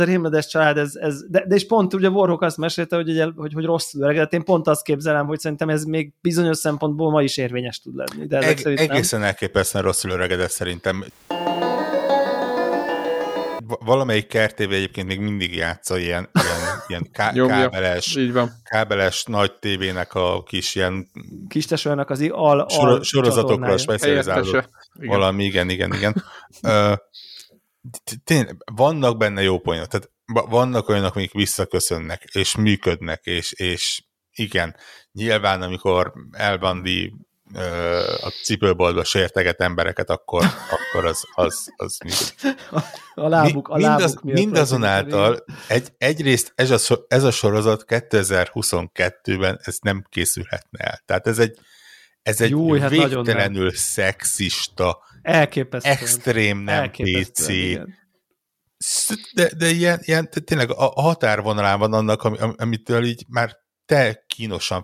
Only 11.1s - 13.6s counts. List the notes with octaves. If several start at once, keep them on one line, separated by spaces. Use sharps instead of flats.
F3
F3
B3
D#4
C#5
C#4
B3
B3
F4
D4
E3
E3
G#4
E4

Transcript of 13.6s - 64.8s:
Valamelyik kertévé egyébként még mindig játsza ilyen, ilyen, ilyen ká- kábeles, Így van. kábeles nagy tévének a kis ilyen kis az al, al sor, sorozatokra specializáló valami, igen, igen, igen. Tényleg, vannak benne jó poénok, tehát vannak olyanok, amik visszaköszönnek, és működnek, és, és igen, nyilván amikor elbandi a cipőboltba sérteget embereket, akkor, akkor az, az, az A lábuk, a lábuk Mindaz, Mindazonáltal egy, egyrészt ez a, ez a sorozat 2022-ben ez nem készülhetne el. Tehát ez egy, ez egy Jó, hát végtelenül szexista, Elképesztően. extrém nem PC, de, de ilyen, ilyen tényleg a, a határvonalán van annak, am, amitől így már te kínosan